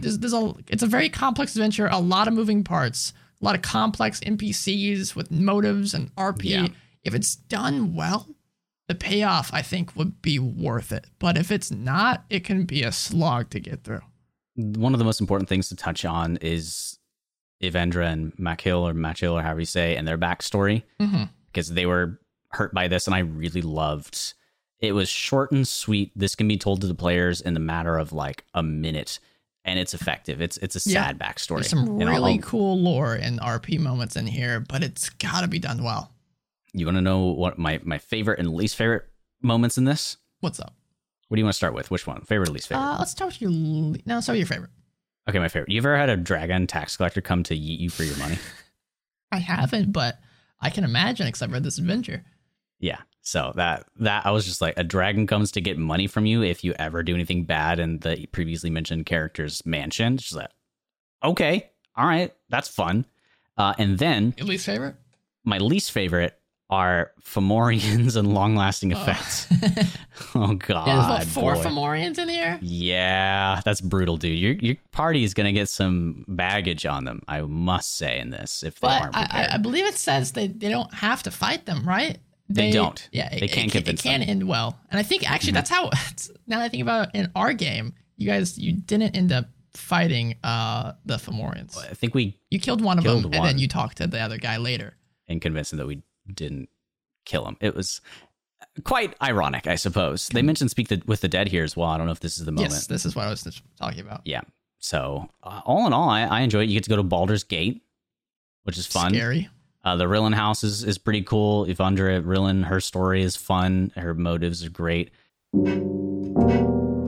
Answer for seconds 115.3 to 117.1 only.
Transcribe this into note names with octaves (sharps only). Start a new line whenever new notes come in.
G2 D3 F#3
E2 B2 G3 A#3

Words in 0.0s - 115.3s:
there's, there's a it's a very complex adventure, a lot of moving parts, a lot of complex NPCs with motives and RP. Yeah. If it's done well, the payoff I think would be worth it. But if it's not, it can be a slog to get through. One of the most important things to touch on is Evandra and Makil or Machil or however you say, and their backstory Mm-hmm. because they were hurt by this, and I really loved. It was short and sweet. This can be told to the players in the matter of like a minute, and it's effective. It's it's a Yeah. sad backstory. There's some And really I'll- cool lore and RP moments in here, but it's got to be done well. You want to know what my my favorite and least favorite moments in this? What's up? What do you want to start with? Which one? Favorite or least favorite? Uh, let's start with your. le- No, start with your favorite. okay, my favorite. You ever had a dragon tax collector come to yeet you for your money? I haven't, but I can imagine because I've read this adventure. Yeah. So that that I was just like a dragon comes to get money from you if you ever do anything bad in the previously mentioned character's mansion. Just like, okay, all right, that's fun. Uh, and then Your least favorite? my least favorite are Fomorians and long lasting effects. oh God, Yeah, there's about four boy. Fomorians in here. Yeah, that's brutal, dude. Your your party is gonna get some baggage on them. I must say in this if they But aren't I, prepared. I, I believe it says they, they don't have to fight them, right? They don't. Yeah, They it, can't it, convince It can end well, and I think actually Mm-hmm. that's how. Now that I think about it, in our game, you guys you didn't end up fighting uh the Fomorians. I think we You killed one of Killed them, and then you talked to the other guy later. and convinced him that we didn't kill him. It was quite ironic, I suppose. They mentioned speak the, with the dead here as well. I don't know if this is the moment. Yes, this is what I was talking about. Yeah. So uh, all in all, I, I enjoy it. You get to go to Baldur's Gate, which is fun. Scary. Uh, the Rillen house is, is pretty cool. Evandra Rillen, her story is fun. Her motives are great.